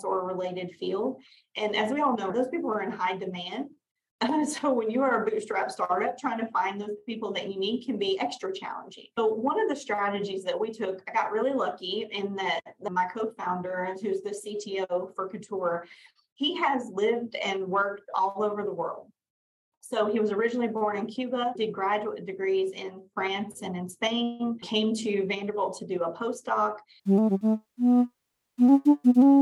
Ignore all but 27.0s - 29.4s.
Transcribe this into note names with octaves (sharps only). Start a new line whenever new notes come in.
G3
A3
G3
A3
B3
B3
C#4
D4
B3
B3
C#4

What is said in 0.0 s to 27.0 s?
or a related field. And as we all know, those people are in high demand. so when you are a bootstrap startup, trying to find those people that you need can be extra challenging. So one of the strategies that we took, I got really lucky in that my co-founder, who's the CTO for Couture, he has lived and worked all over the world. So he was originally born in Cuba, did graduate degrees in France and in Spain, came to Vanderbilt to do a postdoc.